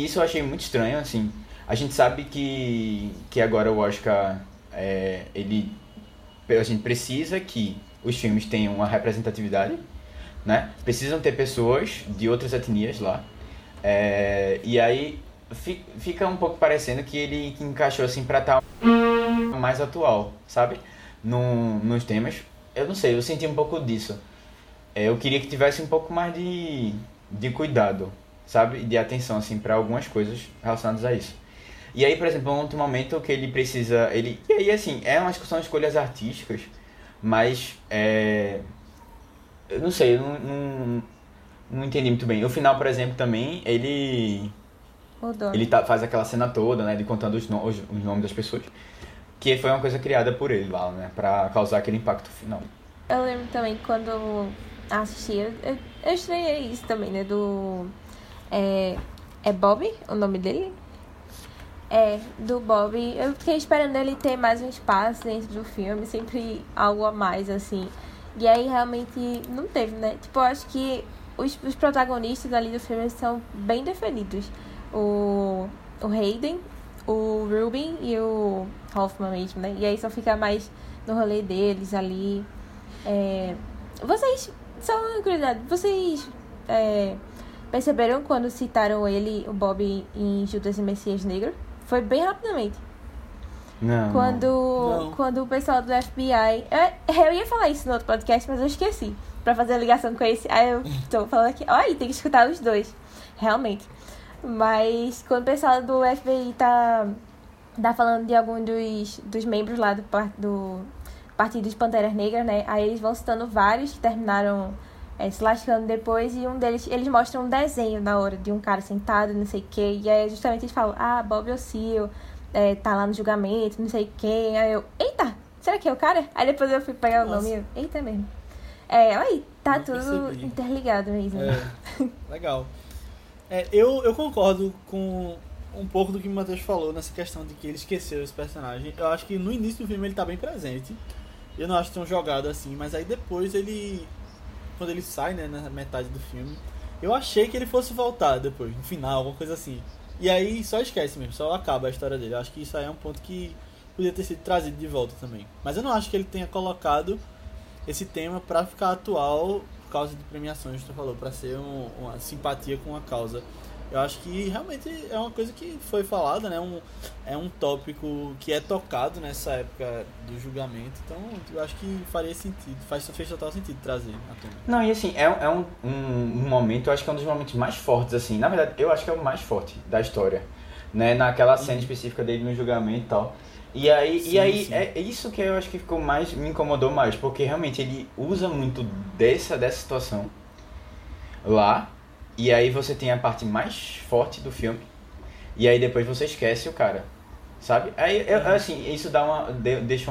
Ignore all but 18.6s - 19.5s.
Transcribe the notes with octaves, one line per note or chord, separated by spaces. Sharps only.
A#3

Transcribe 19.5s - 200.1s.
mais atual, sabe? No, nos temas. Eu não sei, eu senti um pouco disso. É, eu queria que tivesse um pouco mais de, de cuidado, sabe? De atenção, assim, para algumas coisas relacionadas a isso. E aí, por exemplo, um outro momento que ele precisa. Ele, e aí, assim, é uma discussão de escolhas artísticas, mas. É, eu não sei, eu não, não, não entendi muito bem. O final, por exemplo, também, ele ele tá, faz aquela cena toda, né, de contando os, no, os, os, nomes das pessoas. Que foi uma coisa criada por ele lá, né, pra causar aquele impacto final. Eu lembro também quando assisti, eu, eu estranhei isso também, né, do... É, é Bob o nome dele? É, do Bob. Eu fiquei esperando ele ter mais um espaço dentro do filme, sempre algo a mais, assim. E aí realmente não teve, né? Tipo, eu acho que os, os protagonistas ali do filme são bem definidos o, o Hayden, o Rubin e o Hoffman mesmo, né? E aí só fica mais no rolê deles ali. É... Vocês, só uma curiosidade, vocês é... perceberam quando citaram ele, o Bob, em Judas e Messias Negro? Foi bem rapidamente. Não. Quando, não. quando o pessoal do FBI. Eu, eu ia falar isso no outro podcast, mas eu esqueci. Pra fazer a ligação com esse. Aí eu tô falando aqui. Olha tem que escutar os dois. Realmente. Mas quando o pessoal do FBI tá tá falando de algum dos, dos membros lá do, do Partido dos Panteras Negras, né? Aí eles vão citando vários que terminaram é, se lascando depois e um deles, eles mostram um desenho na hora de um cara sentado, não sei o que, e aí justamente eles falam, ah, Bob O'Seal é, tá lá no julgamento, não sei quem, aí eu, eita, será que é o cara? Aí depois eu fui pegar Nossa. o nome e eu, eita mesmo. É, aí, tá não tudo percebi. interligado mesmo. É, legal. É, eu, eu concordo com um pouco do que o Matheus falou nessa questão de que ele esqueceu esse personagem. Eu acho que no início do filme ele tá bem presente. Eu não acho tão jogado assim, mas aí depois ele. Quando ele sai, né, na metade do filme, eu achei que ele fosse voltar depois, no final, alguma coisa assim. E aí só esquece mesmo, só acaba a história dele. Eu acho que isso aí é um ponto que podia ter sido trazido de volta também. Mas eu não acho que ele tenha colocado esse tema para ficar atual causa de premiações, tu falou, para ser um, uma simpatia com a causa. Eu acho que realmente é uma coisa que foi falada, né? Um, é um tópico que é tocado nessa época do julgamento. Então, eu acho que faria sentido, faz, fez total sentido trazer a tona. Não, e assim, é, é um, um, um, momento, eu acho que é um dos momentos mais fortes, assim. Na verdade, eu acho que é o mais forte da história. Né? Naquela cena específica dele no julgamento e tal. E aí, sim, e aí sim. é isso que eu acho que ficou mais, me incomodou mais, porque realmente ele usa muito dessa, dessa situação lá e aí você tem a parte mais forte do filme. E aí depois você esquece o cara. Sabe? Aí, eu, uhum. assim, isso dá uma, deixa